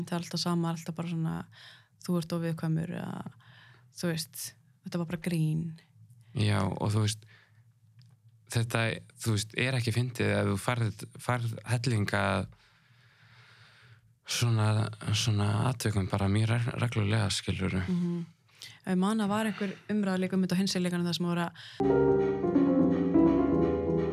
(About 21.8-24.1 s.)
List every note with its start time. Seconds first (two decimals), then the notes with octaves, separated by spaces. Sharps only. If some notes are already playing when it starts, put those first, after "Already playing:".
Already playing: C#2 C#3 G3 G4
21.90 A#4
22.07 G2 G3 G4
22.43 G2 F3 F4
22.55 C#4
22.67 C4
22.79 F2 E3 G3 C#4
23.14 C#2 C#3 E3 G3 E4
23.26 C#4
23.38 F4
23.50 E2 E3 G3
23.86 E2 E3 G3